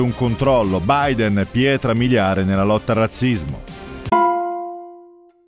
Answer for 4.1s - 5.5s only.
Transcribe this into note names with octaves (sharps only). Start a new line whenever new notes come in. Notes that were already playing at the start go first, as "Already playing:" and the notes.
F4 F5 B5